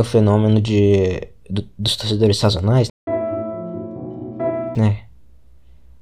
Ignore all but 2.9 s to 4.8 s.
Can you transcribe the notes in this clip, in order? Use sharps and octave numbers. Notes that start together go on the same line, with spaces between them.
A2 E4 E5
A2
F3
A2
B1
A2
B1 E4 E5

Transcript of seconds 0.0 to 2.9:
fenômeno de do- dos torcedores sazonais,